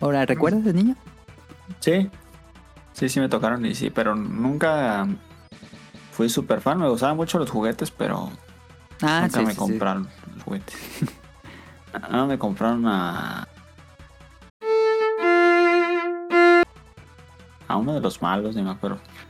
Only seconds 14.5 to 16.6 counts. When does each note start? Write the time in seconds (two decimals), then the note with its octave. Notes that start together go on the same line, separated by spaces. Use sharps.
14.63 A4
15.19 F4
16.31 F4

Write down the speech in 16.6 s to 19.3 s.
A uno de los malos, ni me acuerdo.